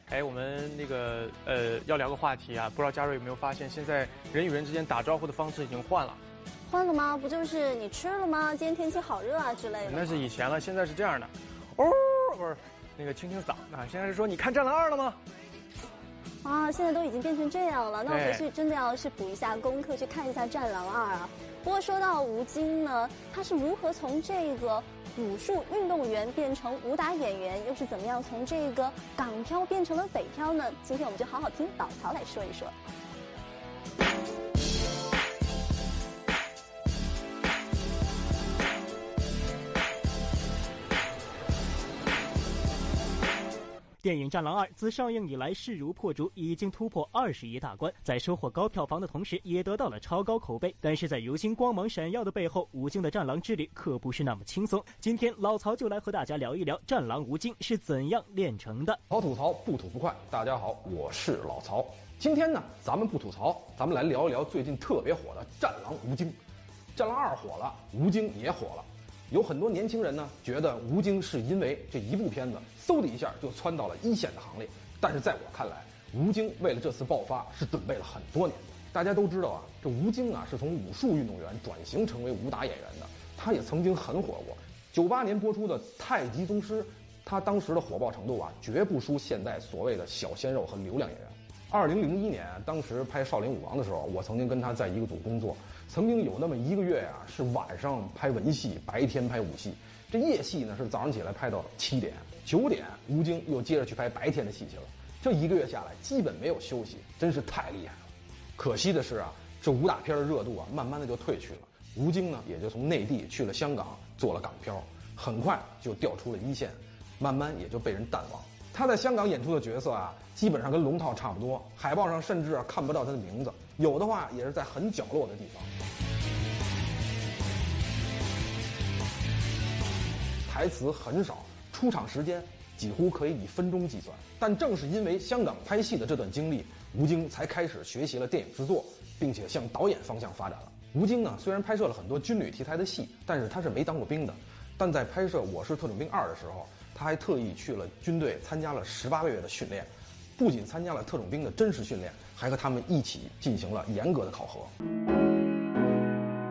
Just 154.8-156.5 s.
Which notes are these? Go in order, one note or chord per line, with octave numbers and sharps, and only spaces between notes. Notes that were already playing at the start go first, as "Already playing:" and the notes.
Already playing: E3 A3 D#4
E3 G#3 C#4 F#4
B2 G#3 B3 D#4 F#4